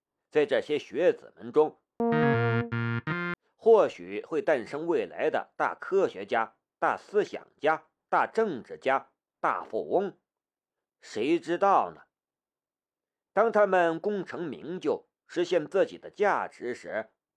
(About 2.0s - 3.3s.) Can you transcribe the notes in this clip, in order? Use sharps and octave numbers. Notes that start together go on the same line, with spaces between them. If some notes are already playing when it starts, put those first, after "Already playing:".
Already playing: A#3
D#3
C#3
A#2
A#2
D#3
F3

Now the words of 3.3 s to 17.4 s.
或许会诞生未来的大科学家、大思想家、大政治家、大富翁，谁知道呢？当他们功成名就，实现自己的价值时，